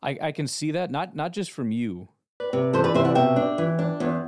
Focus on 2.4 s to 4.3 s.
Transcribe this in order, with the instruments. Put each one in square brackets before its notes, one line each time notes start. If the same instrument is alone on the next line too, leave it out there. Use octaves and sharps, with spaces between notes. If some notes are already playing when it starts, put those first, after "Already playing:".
Already playing: [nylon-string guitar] B4 D5
C3
E3 A4 C5
B4 D5
C3 C5 E5
D5 F#5
B2 E5 G5
D4
E3
D4
E2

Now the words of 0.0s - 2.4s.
I I can see that not not just from you,